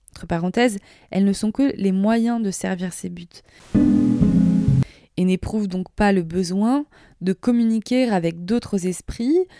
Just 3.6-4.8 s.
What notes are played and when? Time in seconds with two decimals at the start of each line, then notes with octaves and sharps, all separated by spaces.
3.74 B2 G#3 B3 D4
4.21 F3 G#3 C4
4.67 C3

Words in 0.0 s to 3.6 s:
Entre parenthèses, elles ne sont que les moyens de servir ses buts,